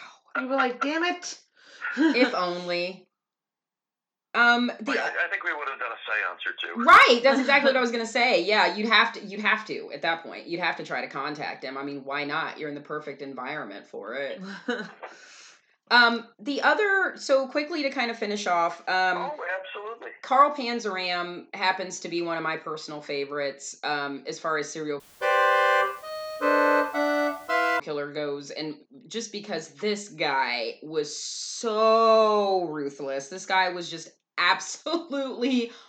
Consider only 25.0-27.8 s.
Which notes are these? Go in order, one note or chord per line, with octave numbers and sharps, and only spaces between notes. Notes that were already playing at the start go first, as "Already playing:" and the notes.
G4 B4 C5 D5 C6 D6
D#5
D4 A4 B4 C5 D#5
D4 E5 F#5
E4 B4 E5 F5 C6 E6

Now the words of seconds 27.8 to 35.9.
killer goes. And just because this guy was so ruthless, this guy was just absolutely